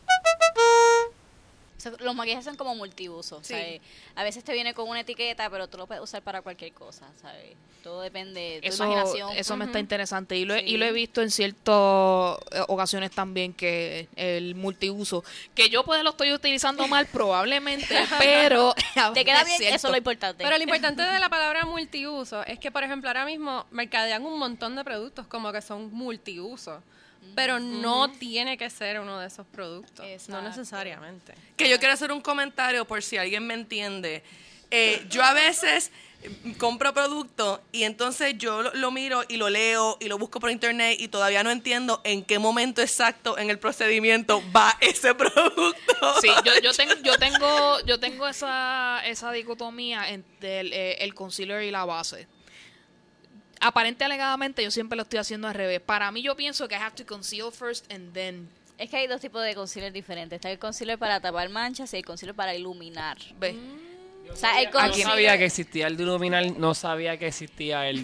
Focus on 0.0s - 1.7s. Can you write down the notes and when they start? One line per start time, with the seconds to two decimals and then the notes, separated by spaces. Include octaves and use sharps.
0.09 F#5
0.26 E5
0.41 E5
0.58 A#4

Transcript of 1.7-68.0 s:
los maquillajes son como multiusos, Sí. ¿sabes? A veces te viene con una etiqueta, pero tú lo puedes usar para cualquier cosa, ¿sabes? Todo depende de tu Eso, imaginación. eso me está interesante y lo, he- Sí. y lo he visto en ciertas eh, ocasiones también que el multiuso, que yo pues lo estoy utilizando mal probablemente, pero Te queda bien, cierto. eso es lo importante. Pero lo importante de la palabra multiuso es que, por ejemplo, ahora mismo mercadean un montón de productos como que son multiusos. Pero no tiene que ser uno de esos productos. Exacto. No necesariamente. Que yo quiero hacer un comentario por si alguien me entiende. Eh, yo a veces compro productos y entonces yo lo, lo miro y lo leo y lo busco por internet y todavía no entiendo en qué momento exacto en el procedimiento va ese producto. Sí, yo, yo, tengo, yo tengo, yo tengo esa, esa dicotomía entre el, eh, el concealer y la base. Aparente alegadamente yo siempre lo estoy haciendo al revés. Para mí yo pienso que I have to conceal first and then Es que hay dos tipos de concealer diferentes. Está el concealer para tapar manchas y el concealer para iluminar. ve. O sea, el No sabía que existía el de iluminar, no sabía que existía el